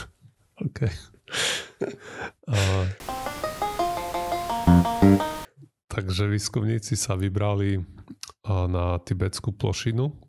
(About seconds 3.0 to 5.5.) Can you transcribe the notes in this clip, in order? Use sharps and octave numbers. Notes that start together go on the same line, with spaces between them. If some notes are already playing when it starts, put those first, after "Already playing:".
C4
D4
D#5
G#4
F4
F3
F3
F4
A#3
F2 A#3
A#3
G2 A#4
D#4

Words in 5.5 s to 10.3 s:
takže výskumníci sa vybrali na tibetskú plošinu.